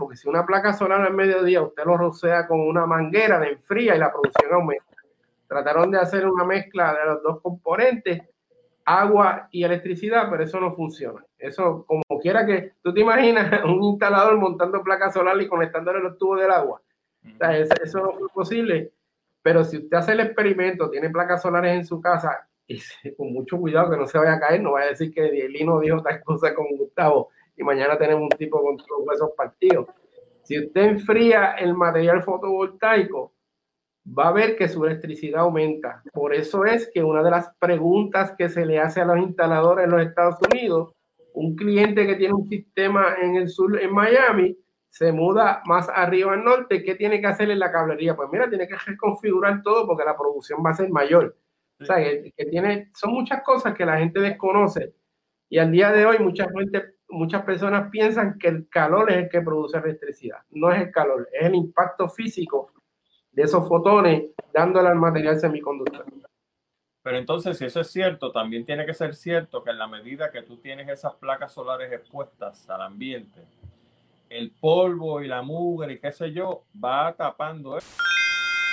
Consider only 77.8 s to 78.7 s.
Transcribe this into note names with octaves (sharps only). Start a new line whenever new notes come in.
F6
G6
D#7
C7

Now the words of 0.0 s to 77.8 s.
porque si una placa solar al mediodía usted lo rocea con una manguera de enfría y la producción aumenta. Trataron de hacer una mezcla de los dos componentes, agua y electricidad, pero eso no funciona. Eso, como quiera que tú te imaginas un instalador montando placa solar y conectándole los tubos del agua. eso no fue posible. Pero si usted hace el experimento, tiene placas solares en su casa, y con mucho cuidado que no se vaya a caer, no vaya a decir que Lino dijo tal cosa con Gustavo y mañana tenemos un tipo con todos huesos partidos. Si usted enfría el material fotovoltaico, va a ver que su electricidad aumenta. Por eso es que una de las preguntas que se le hace a los instaladores en los Estados Unidos, un cliente que tiene un sistema en el sur, en Miami, se muda más arriba al norte, ¿qué tiene que hacer en la cablería? Pues mira, tiene que reconfigurar todo porque la producción va a ser mayor. O sea, que, tiene, son muchas cosas que la gente desconoce. Y al día de hoy mucha gente, muchas personas piensan que el calor es el que produce electricidad. No es el calor, es el impacto físico de esos fotones dándole al material semiconductor. Pero entonces, si eso es cierto, también tiene que ser cierto que en la medida que tú tienes esas placas solares expuestas al ambiente, el polvo y la mugre y qué sé yo, va tapando